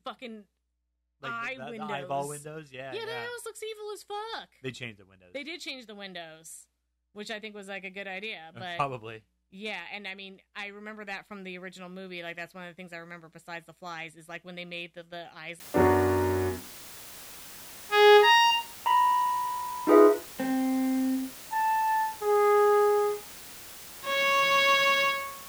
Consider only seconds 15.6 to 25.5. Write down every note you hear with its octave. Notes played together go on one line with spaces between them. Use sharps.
F#2 F#3 B3 D4
G#4
A#5
A#5 B5
D#4 F4 G#4 B4 E5
C4
A5
G#4
C#5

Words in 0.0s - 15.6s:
fucking like eye the, the, windows. the eyeball windows. Yeah, yeah, yeah. the house looks evil as fuck They changed the windows. they did change the windows which i think was like a good idea Uh, but Probably. Yeah and i mean i remember that from the original movie like that's one of the things i remember besides the flies is like when they made the, the eyes